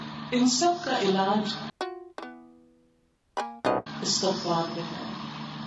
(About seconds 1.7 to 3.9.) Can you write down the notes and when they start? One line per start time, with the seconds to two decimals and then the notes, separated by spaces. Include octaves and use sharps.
1.81 F4 F#4
2.18 E3 B3
3.37 A#3 G#5 B5
3.65 C2 B2 D4 F4 D#5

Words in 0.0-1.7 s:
ان سب کا علاج